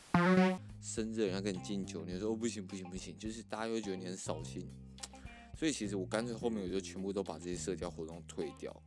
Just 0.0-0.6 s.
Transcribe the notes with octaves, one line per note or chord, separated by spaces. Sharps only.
F3
F#3
F#3